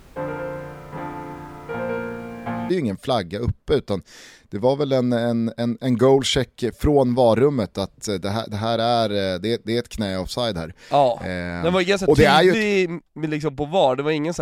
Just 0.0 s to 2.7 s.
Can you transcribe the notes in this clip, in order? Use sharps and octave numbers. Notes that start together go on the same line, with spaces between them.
F2 D3 F3 C5
A#4
C5
F2 D3 F3
A#2 F3 A#4
C5
A#4
A#2 F3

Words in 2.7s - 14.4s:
ju ingen flagga uppe utan det var väl en, en, en, en goalcheck från varummet att det här, det här är, eh, det, det är ett knä offside här. Ja, eh, den var ganska och tydlig ju... liksom på VAR, det var ingen så